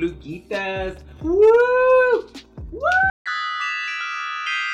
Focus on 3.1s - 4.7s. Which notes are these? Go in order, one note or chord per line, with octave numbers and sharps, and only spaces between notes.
D#6 E6 F#6 G#6 A6 B6
D6 B6 E7 F7
G#6 D7
F6
G6 B6 C7 D#7 F7 G7